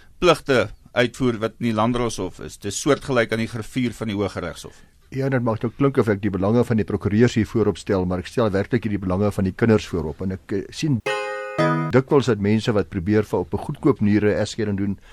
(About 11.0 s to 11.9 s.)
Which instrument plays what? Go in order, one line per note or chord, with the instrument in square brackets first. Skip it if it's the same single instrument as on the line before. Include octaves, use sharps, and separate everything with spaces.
[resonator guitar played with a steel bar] G#4 C5 [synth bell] F#6 A#6 C7
[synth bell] D#3 C7 [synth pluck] B3 E4 [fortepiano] D#5